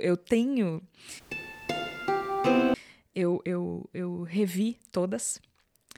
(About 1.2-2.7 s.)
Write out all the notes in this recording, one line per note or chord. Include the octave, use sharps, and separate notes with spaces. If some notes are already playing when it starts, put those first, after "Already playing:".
A5
F5
G4
B3 C4 E4 C5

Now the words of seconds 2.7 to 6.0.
Eu, eu, eu revi todas